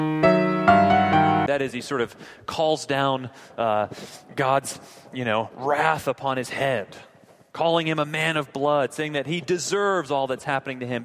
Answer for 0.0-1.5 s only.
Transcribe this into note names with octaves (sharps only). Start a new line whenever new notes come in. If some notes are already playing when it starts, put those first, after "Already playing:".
Already playing: D#3
F#3 E5
G2 F5
F#5
D#3 G5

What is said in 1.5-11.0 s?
That is, he sort of calls down uh, God's, you know, wrath upon his head. calling him a man of blood, saying that he deserves all that's happening to him